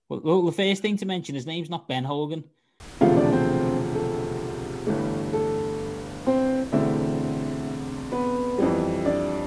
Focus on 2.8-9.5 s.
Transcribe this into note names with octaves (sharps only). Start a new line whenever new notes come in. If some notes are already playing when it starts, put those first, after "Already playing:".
E1 D2 C3 F3 A3 F4 F5
D4 D5
C4 C5
A4
G1 G2 E3 A3
A4
C4 C5
E1 D2 D3 A3 C4 E4 E5
B3 B4
F2 E3 G3
D4 D5